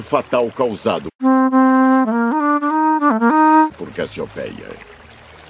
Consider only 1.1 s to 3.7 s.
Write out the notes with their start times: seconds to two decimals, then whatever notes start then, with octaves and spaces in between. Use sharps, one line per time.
1.21 C4
1.51 C4
2.06 A3
2.12 A#3
2.32 D#4
2.40 D4
2.61 D4
2.70 D#4
3.00 D4
3.11 A3
3.20 A#3
3.30 D#4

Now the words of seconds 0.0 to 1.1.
fatal causado